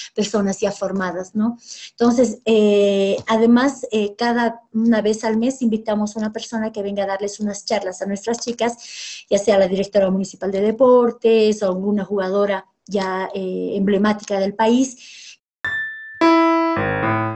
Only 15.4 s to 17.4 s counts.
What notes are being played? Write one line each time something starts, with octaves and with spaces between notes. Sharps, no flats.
A6
E4
G#1
A2